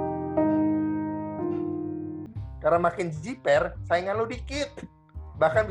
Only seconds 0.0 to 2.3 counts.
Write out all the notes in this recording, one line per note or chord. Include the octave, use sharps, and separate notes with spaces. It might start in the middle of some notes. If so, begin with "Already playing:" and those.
Already playing: F2 C3 D#3 D#4 G4
G#2 D#3 D#4
G2 D#3 F4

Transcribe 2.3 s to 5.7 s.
karena makin jiper saingan lu dikit bahkan